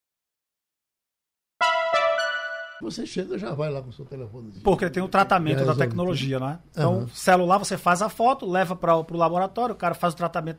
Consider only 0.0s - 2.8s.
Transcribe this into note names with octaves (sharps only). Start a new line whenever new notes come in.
E5 F5 B5
D5 E5
F#6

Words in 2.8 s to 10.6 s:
você chega e já vai lá com o seu telefone. Porque tem o tratamento Já da tecnologia, né? Então, Aham. celular você faz a foto, leva para o laboratório, o cara faz o tratamento